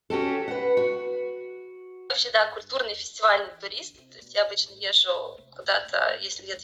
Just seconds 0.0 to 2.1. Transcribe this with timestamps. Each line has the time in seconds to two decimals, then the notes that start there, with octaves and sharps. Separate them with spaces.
0.10 C#4 F#4 G4 A4
0.48 B4 F#5
0.77 F#4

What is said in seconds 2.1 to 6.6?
вообще, да, культурный фестивальный турист, то есть я обычно езжу куда-то, если где-то